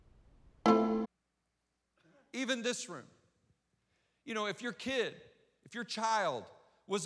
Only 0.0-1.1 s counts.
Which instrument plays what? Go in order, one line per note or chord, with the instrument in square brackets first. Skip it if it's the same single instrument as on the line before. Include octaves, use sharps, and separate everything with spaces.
[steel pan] A3 C4 [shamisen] E4 F4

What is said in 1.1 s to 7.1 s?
Even this room. You know, if your kid, if your child was